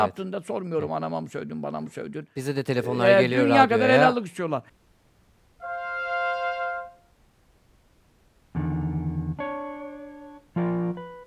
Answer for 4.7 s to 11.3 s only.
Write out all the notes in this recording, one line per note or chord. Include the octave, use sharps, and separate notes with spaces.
C5 F5
E2 D3 D#3
D4 C#5
F3 F4 A#4 D5
B4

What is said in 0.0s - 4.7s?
yaptığını da sormuyorum. Anama mı sövdün, bana mı sövdün? Bize de telefonlar Ee, geliyor Dünya kadar helallik istiyorlar.